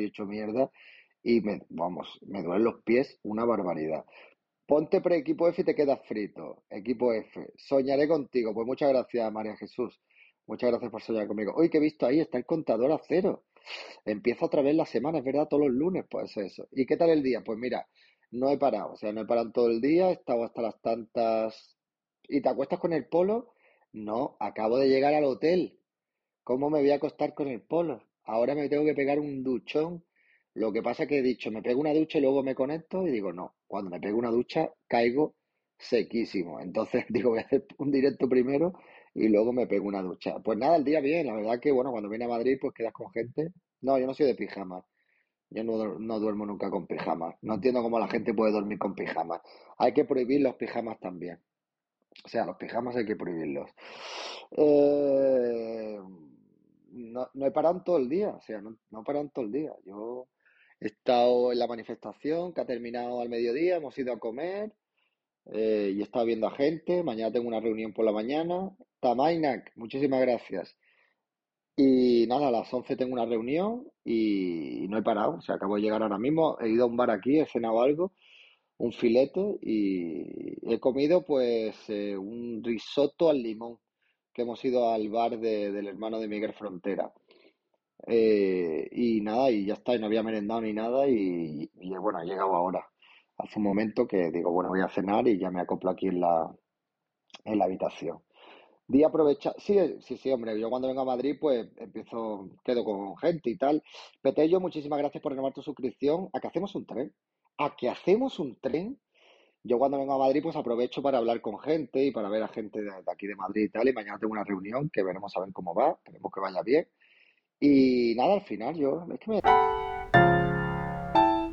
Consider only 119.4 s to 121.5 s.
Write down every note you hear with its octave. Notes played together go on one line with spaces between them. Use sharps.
G4 A4 F#5 B5
C#2 F3 F5 A6
E4 G5 A5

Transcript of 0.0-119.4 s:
hecho mierda y me, vamos, me duelen los pies una barbaridad. Ponte pre-equipo F y te quedas frito. Equipo F. Soñaré contigo. Pues muchas gracias, María Jesús. Muchas gracias por soñar conmigo. Hoy que he visto ahí, está el contador a cero. Empieza otra vez la semana, es verdad, todos los lunes, pues eso. ¿Y qué tal el día? Pues mira, no he parado, o sea, no he parado todo el día, he estado hasta las tantas... ¿Y te acuestas con el polo? No, acabo de llegar al hotel. ¿Cómo me voy a acostar con el polo? Ahora me tengo que pegar un duchón. Lo que pasa que he dicho, me pego una ducha y luego me conecto y digo, no, cuando me pego una ducha caigo sequísimo. Entonces digo, voy a hacer un directo primero y luego me pego una ducha. Pues nada, el día bien, la verdad que bueno, cuando viene a Madrid pues quedas con gente. No, yo no soy de pijama. Yo no, no duermo nunca con pijama. No entiendo cómo la gente puede dormir con pijama. Hay que prohibir los pijamas también. O sea, los pijamas hay que prohibirlos. Eh, no, no he parado todo el día, o sea, no, no he parado todo el día. Yo he estado en la manifestación que ha terminado al mediodía, hemos ido a comer, eh, y he estado viendo a gente. Mañana tengo una reunión por la mañana. Tamainak, muchísimas gracias. Y nada, a las 11 tengo una reunión y no he parado. O sea, acabo de llegar ahora mismo. He ido a un bar aquí, he cenado algo, un filete y he comido pues eh, un risotto al limón, que hemos ido al bar de- del hermano de Miguel Frontera. Eh, y nada, y ya está, y no había merendado ni nada y, y, bueno, he llegado ahora. Hace un momento que digo, bueno, voy a cenar y ya me acoplo aquí en la, en la habitación. Día aprovechar, sí, sí, sí, hombre, yo cuando vengo a Madrid pues empiezo, quedo con gente y tal. Petello, muchísimas gracias por renovar tu suscripción. ¿A que hacemos un tren? ¿A que hacemos un tren? Yo cuando vengo a Madrid pues aprovecho para hablar con gente y para ver a gente de, aquí de Madrid y tal. Y mañana tengo una reunión que veremos a ver cómo va, esperemos que vaya bien. Y nada, al final yo, es que me voy